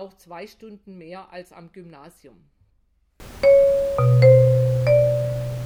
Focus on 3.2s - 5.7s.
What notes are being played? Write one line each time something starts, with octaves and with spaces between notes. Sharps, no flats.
C#5
B2
C5
D5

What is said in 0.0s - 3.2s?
auch zwei Stunden mehr als am Gymnasium.